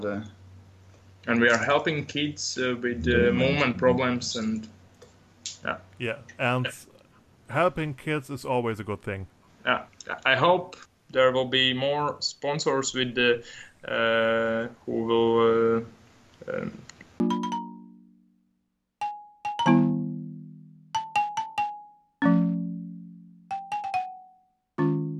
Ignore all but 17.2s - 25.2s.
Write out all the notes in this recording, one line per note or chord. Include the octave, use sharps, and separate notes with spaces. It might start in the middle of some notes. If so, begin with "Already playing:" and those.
Already playing: F#3 A#3 D4 F4
B5
B5
A#5
G#5
G#5
A#5
D#3 G3 B3 E4 A5
A5
G#5
A5
G#5
F3 A3 C#4
G5
G#5
G5
F#5
D#3 G#3 C#4 F4